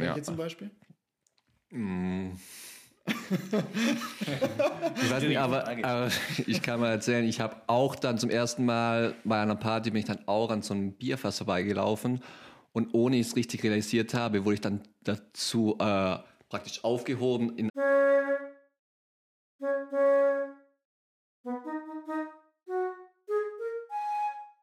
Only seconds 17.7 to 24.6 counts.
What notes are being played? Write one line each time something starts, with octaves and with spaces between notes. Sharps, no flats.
C#4
C#4
C#4
B3
D#4
D#4
D#4
F#4
G#4
A#4
G#5